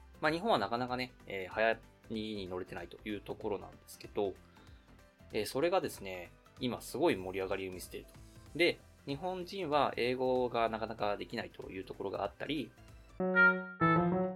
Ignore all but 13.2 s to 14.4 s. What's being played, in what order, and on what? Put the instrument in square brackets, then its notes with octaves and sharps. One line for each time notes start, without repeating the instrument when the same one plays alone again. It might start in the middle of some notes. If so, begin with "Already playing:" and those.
Already playing: [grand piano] F#3
[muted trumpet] A#4
[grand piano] E3 [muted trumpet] A4
[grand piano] F3
F#3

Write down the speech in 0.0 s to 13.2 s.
まあ日本はなかなかね、えー流行りに乗れてないというところなんですけど、えーそれがですね、今すごい盛り上がりを見せていると。で、日本人は英語がなかなかできないというところがあったり、